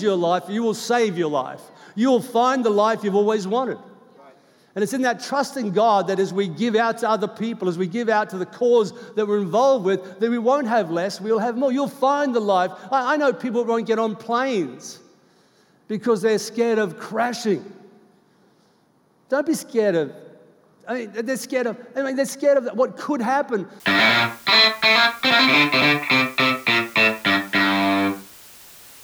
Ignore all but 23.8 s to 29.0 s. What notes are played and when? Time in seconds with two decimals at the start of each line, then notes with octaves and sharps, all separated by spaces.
23.87 G2
23.98 A2
24.09 A#2
24.48 G3
24.52 A3
24.84 A3
24.95 A#3
25.25 C4
25.32 A#3
25.39 C4
25.49 C3
25.53 D3
25.74 C3
25.82 D3
26.11 C3
26.40 C3
26.68 A#2
26.97 A2
27.26 G2
27.55 G2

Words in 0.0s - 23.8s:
your life, you will save your life you'll find the life you've always wanted. And it's in that trust in God that as we give out to other people, as we give out to the cause that we're involved with, that we won't have less, we'll have more. You'll find the life. I, I know people won't get on planes because they're scared of crashing. Don't be scared of, I mean, they're scared of, I mean, they're scared of what could happen.